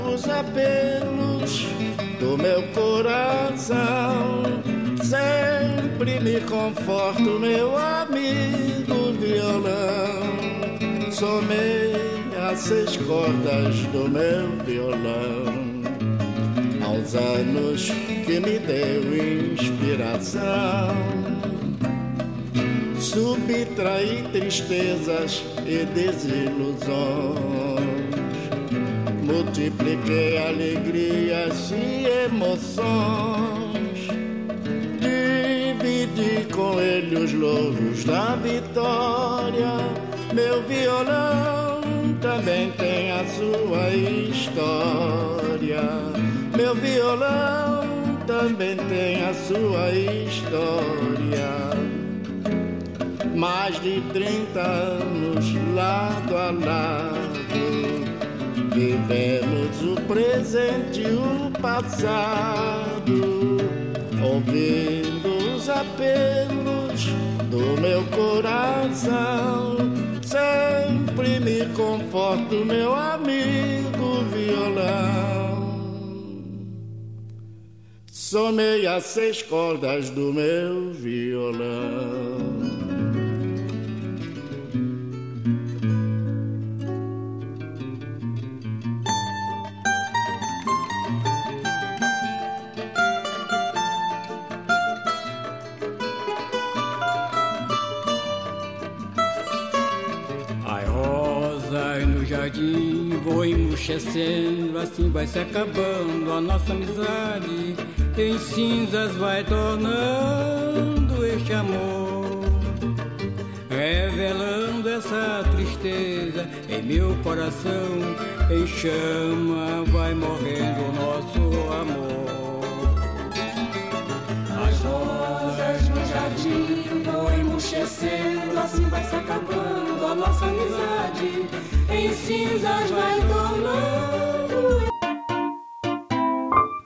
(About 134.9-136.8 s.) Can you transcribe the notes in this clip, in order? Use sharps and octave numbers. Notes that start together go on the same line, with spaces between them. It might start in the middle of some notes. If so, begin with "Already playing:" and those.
Already playing: A#5
D4 F4
D4 F4
D4 F4
C4 E4
C6
D6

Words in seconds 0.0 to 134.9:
os apelos do meu coração. Sempre me conforto, meu amigo violão. Somei as seis cordas do meu violão. Aos anos que me deu inspiração. Subtraí tristezas e desilusões multipliquei alegrias e emoções, dividi com ele os louros da vitória. Meu violão também tem a sua história. Meu violão também tem a sua história. Mais de 30 anos lado a lado Vivemos o presente e o passado, ouvindo os apelos do meu coração. Sempre me conforto, meu amigo violão. Somei as seis cordas do meu violão. Emurchecendo, assim vai se acabando a nossa amizade. Em cinzas vai tornando este amor, revelando essa tristeza em meu coração. Em chama vai morrendo o nosso amor. As rosas no jardim vão emurchecendo, assim vai se acabando a nossa amizade. Em cinzas vai tornando